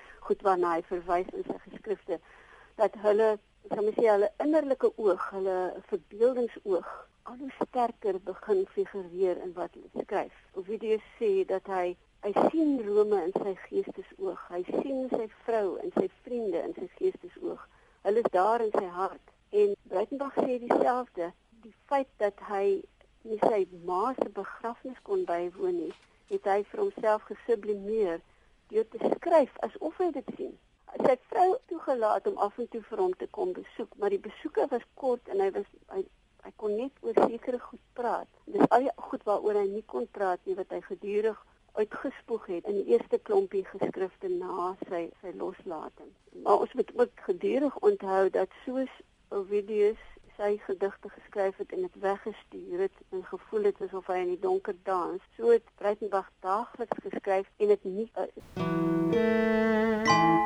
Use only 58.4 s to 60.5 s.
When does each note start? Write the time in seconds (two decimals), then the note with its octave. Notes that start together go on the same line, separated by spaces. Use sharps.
58.56 E3 F#3
59.12 A3 A#4
60.05 E3 D#4 G#5 C6 B6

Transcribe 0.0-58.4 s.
goed waarna hy verwys in sy geskrifte dat hulle sou mens sê hulle innerlike oog, hulle verbeeldingsoog al hoe sterker begin figureer in wat hy skryf. Ovidius sê dat hy hy sien Rome in sy geestesoog. Hy sien sy vrou en sy vriende in sy geestesoog. Hulle is daar in sy hart. En Breitenberg sê dieselfde. Die feit dat hy nie sy ma se begrafnis kon bywoon nie, het hy vir homself gesublimeer deur te skryf asof hy dit sien. Sy vrou toegelaat om af en toe vir hom te kom besoek, maar die besoeke was kort en hy was hy hy kon net oor sekere goed praat. Dis al die goed waaroor hy nie kon praat nie wat hy gedurig uitgespoeg het in die eerste klompie geskrifte na sy sy loslating. Maar ons moet ook gedurig onthou dat soos Ovidius sy gedigte geskryf het en dit weggestuur het en gevoel het asof hy in die donker dans. So het Breitenberg daagliks geskryf en dit nie uh,